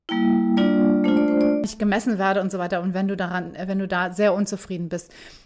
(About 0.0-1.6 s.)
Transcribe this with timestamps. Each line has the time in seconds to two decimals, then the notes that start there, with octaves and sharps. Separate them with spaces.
0.09 G3 A#3 E4 G5
0.57 G3 A#3 D4 F4 D5
1.04 A3 D4 F4 C5
1.17 D5
1.28 C5
1.41 D5